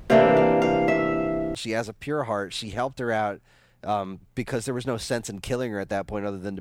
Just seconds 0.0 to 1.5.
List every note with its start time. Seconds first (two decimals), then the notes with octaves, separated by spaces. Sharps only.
0.10 C3 E3 A#3 D4 F5
0.37 F5
0.62 F5
0.88 E5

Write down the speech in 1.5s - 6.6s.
She has a pure heart. She helped her out um, because there was no sense in killing her at that point other than to